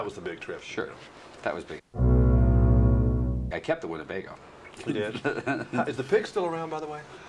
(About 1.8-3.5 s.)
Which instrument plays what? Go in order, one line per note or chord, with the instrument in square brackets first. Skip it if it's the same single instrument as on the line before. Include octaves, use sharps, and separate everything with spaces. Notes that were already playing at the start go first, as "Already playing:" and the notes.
[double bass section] B1 A2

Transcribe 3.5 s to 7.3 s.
I kept the Winnebago. You did. Is the pig still around, by the way?